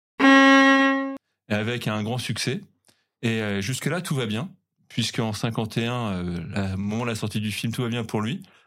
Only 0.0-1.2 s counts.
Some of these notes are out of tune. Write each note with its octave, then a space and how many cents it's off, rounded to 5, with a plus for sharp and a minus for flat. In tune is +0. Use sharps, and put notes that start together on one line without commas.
C#4 -35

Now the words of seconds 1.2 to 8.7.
avec un grand succès. Et jusque là, tout va bien, puisqu'en 51, au moment de la sortie du film, tout va bien pour lui.